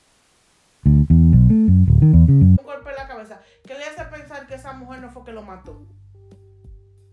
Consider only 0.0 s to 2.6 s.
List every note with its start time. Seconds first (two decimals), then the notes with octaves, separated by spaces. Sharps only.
0.86 D2
1.10 E2
1.33 B1
1.50 A3
1.68 F#2
1.88 D1
2.02 D#3
2.13 E2
2.28 C#3
2.41 F#2